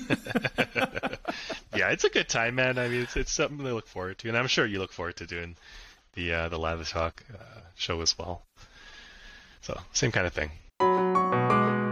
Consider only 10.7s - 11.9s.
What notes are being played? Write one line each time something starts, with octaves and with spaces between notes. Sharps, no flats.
F#3 B5
F#3
F#3 C#6
B2
G#3 D6
G#3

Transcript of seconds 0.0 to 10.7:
Yes. yeah, it's a good time, man. I mean, it's it's something to look forward to, and I'm sure you look forward to doing the uh, the Live Talk uh, show as well. So same kind of thing.